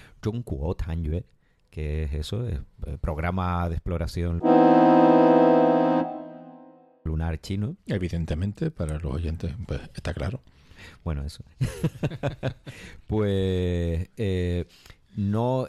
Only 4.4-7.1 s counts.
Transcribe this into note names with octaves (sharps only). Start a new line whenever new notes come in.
E3 B3 C4 D#4 E4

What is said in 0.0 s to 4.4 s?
Zhongguo Tanyue, que es eso, es eh, programa de exploración